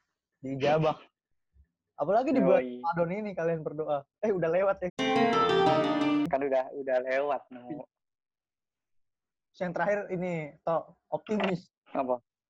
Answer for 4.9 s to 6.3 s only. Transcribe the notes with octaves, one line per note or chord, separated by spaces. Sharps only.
A3 C4
A#3
F2 A4
G4
D3 G3 A#3 D#4
D4
D4